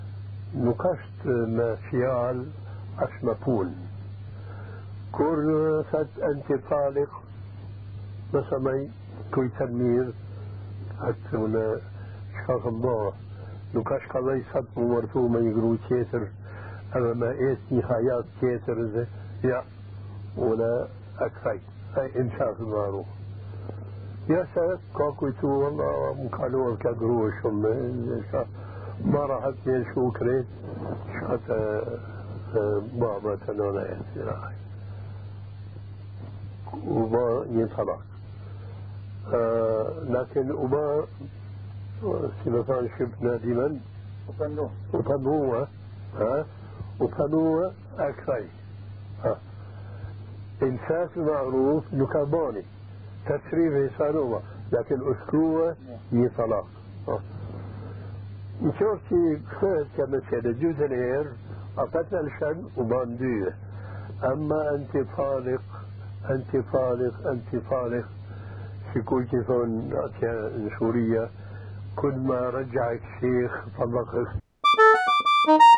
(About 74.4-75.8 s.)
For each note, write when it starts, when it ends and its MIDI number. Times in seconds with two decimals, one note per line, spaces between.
74.65 74.73 86
74.78 74.94 69
74.94 75.07 78
75.07 75.20 86
75.26 75.44 86
75.47 75.56 63
75.60 75.74 82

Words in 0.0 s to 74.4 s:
نقشت ما فيال أشمبون كل فت أنت طالق مثلا كوي تنمير حتى هنا شاف الله نكاش قضي صد مورتو ما يقرو تيتر أما ما إيت نهايات تيتر يا ولا أكفي أي إنشاء المعروف يا سيد كاكو تو والله مكانو كقروش ما راحت من شو كريت شات بابا تنونا يا وما ينطلق. آه لكن وما سمثان شبنا ديما وفنوه ها وفنوه أكثر ها إنساس معروف نكابوني تسريب إنسانوما لكن أسكوه يطلق. نشوفتي خير كما سيدة جوز الإير أقتل شن وباندوه أما أنت فالق أنت فارغ أنت في كل كيفون سوريا كل ما رجعك شيخ طلقك